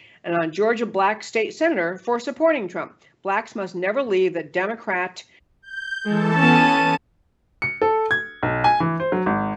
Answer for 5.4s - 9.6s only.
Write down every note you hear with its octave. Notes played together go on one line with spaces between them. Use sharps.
G6
E3 G#3 A4 A5
B3 C#4 A5 D#7
C#7
A4
G#6
B1
G#5
E3
C5
F#3
G#1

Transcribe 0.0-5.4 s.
and on Georgia black state senator for supporting Trump. Blacks must never leave the Democrat